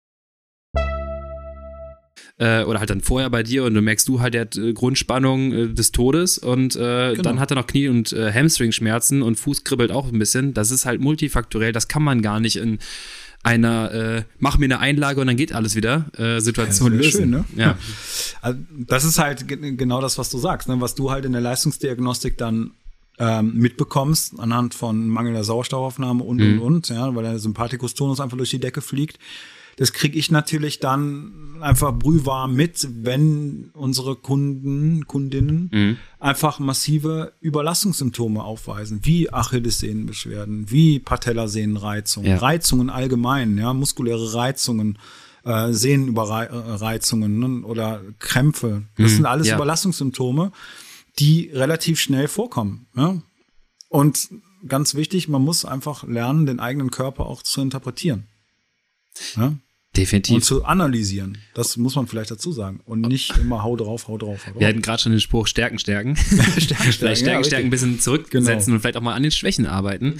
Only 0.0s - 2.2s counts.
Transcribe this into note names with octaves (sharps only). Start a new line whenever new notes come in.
C#2 E5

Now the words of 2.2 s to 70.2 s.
äh, oder halt dann vorher bei dir und du merkst du halt, der hat äh, Grundspannung äh, des Todes und äh, genau. dann hat er noch Knie- und äh, Hamstring-Schmerzen und Fuß kribbelt auch ein bisschen. Das ist halt multifaktorell, das kann man gar nicht in einer äh, mach mir eine Einlage und dann geht alles wieder äh, Situation ja, lösen. Schön, ne? Ja. Also das ist halt genau das, was du sagst, ne? was du halt in der Leistungsdiagnostik dann ähm, mitbekommst anhand von mangelnder Sauerstoffaufnahme und mhm. und und, ja, weil der Sympathikus-Tonus einfach durch die Decke fliegt. Das kriege ich natürlich dann einfach brühwarm mit, wenn unsere Kunden, Kundinnen mhm. einfach massive Überlastungssymptome aufweisen, wie Achillessehnenbeschwerden, wie Patellasehnenreizungen, ja. Reizungen allgemein, ja, muskuläre Reizungen, äh, Sehnenüberreizungen ne, oder Krämpfe. Das mhm. sind alles ja. Überlastungssymptome, die relativ schnell vorkommen. Ja? Und ganz wichtig, man muss einfach lernen, den eigenen Körper auch zu interpretieren. Ja? Definitiv. Und zu analysieren. Das muss man vielleicht dazu sagen. Und nicht immer hau drauf, hau drauf, hau drauf. Wir hatten gerade schon den Spruch Stärken, Stärken. Stärken, Stärken. vielleicht Stärken, ja, Stärken ein bisschen zurücksetzen genau. und vielleicht auch mal an den Schwächen arbeiten.